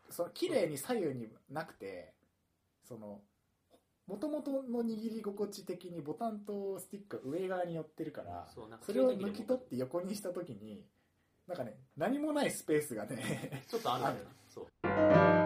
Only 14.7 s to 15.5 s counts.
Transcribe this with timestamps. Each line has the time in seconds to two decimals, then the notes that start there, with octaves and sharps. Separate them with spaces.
14.84 G1 F4
14.97 D#4
15.10 G2 F3 D4
15.23 D#4